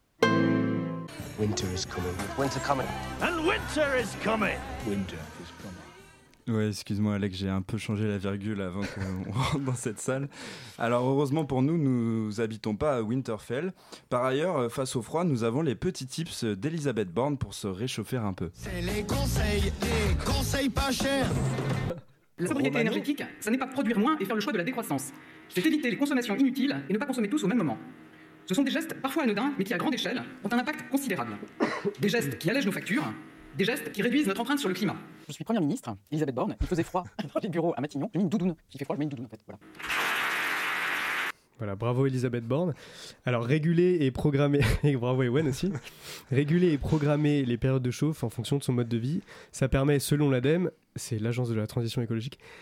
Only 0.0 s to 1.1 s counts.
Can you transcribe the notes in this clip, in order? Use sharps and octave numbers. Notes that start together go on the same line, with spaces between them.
A2 E3 F#3 C4 C5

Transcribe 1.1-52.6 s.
Winter is coming. Winter coming. And winter is coming. Winter is coming. Ouais, excuse-moi Alex, j'ai un peu changé la virgule avant qu'on rentre dans cette salle. Alors heureusement pour nous, nous habitons pas à Winterfell. Par ailleurs, euh, face au froid, nous avons les petits tips d'Elisabeth Borne pour se réchauffer un peu. C'est les conseils, les conseils pas chers. La sobriété énergétique, ça n'est pas produire moins et faire le choix de la décroissance. C'est éviter les consommations inutiles et ne pas consommer tous au même moment. Ce sont des gestes parfois anodins, mais qui à grande échelle ont un impact considérable. Des gestes qui allègent nos factures, des gestes qui réduisent notre empreinte sur le climat. Je suis Première ministre, Elisabeth Borne, il faisait froid dans les bureaux à Matignon, j'ai mis une doudoune. S'il fait froid, je mets une doudoune en fait. Voilà. Voilà, bravo Elisabeth Borne. Alors, réguler et programmer, et bravo Ewen aussi, réguler et programmer les périodes de chauffe en fonction de son mode de vie, ça permet, selon l'ADEME, c'est l'agence de la transition écologique,